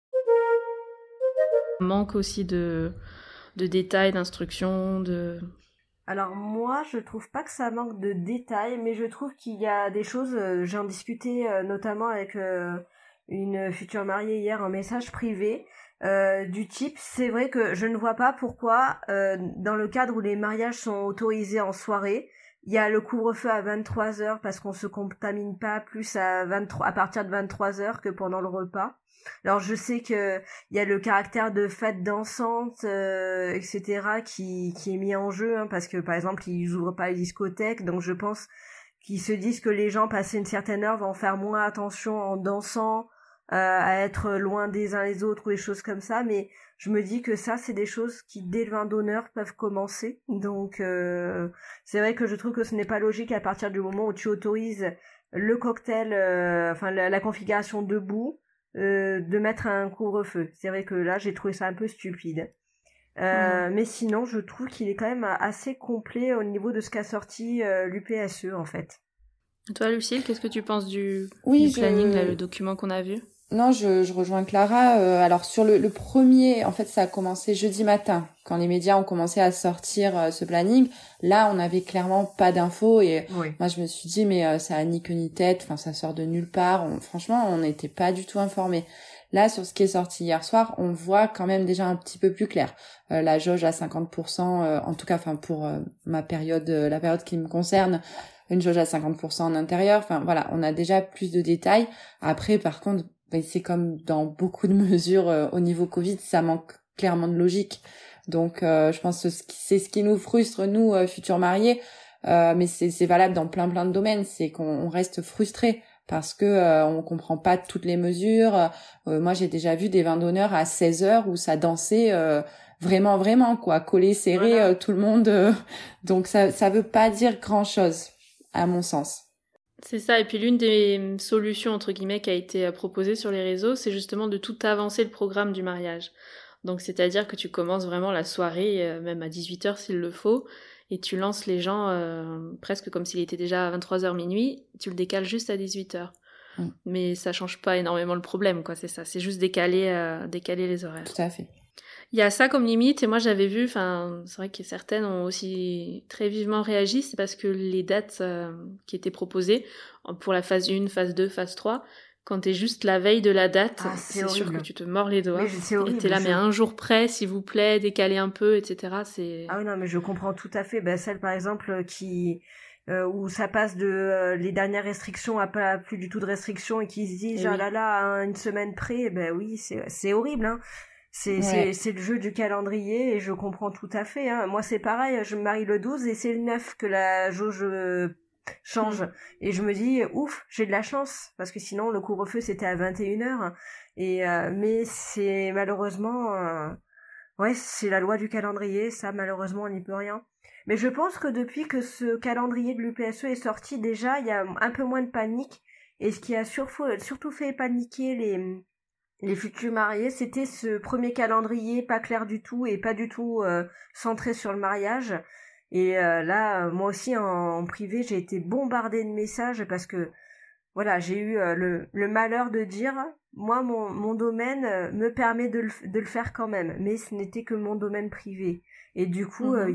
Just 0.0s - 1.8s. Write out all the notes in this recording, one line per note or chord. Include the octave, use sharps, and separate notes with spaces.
C5
A#4
C5
C5 D#5
A#4 D5